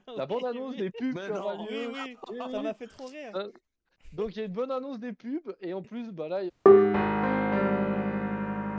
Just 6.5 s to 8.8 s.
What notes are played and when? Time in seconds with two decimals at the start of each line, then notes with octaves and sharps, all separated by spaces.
6.66 G#2 G4
6.94 G#1
7.23 C4
7.52 G3